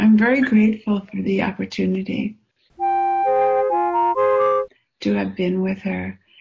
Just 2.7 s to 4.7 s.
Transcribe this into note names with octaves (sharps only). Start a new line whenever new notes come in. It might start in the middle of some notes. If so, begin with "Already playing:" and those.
F4 G5
G#4 C5
F4 G#5
A#5
G#4 C5 C6
D6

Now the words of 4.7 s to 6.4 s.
to have been with her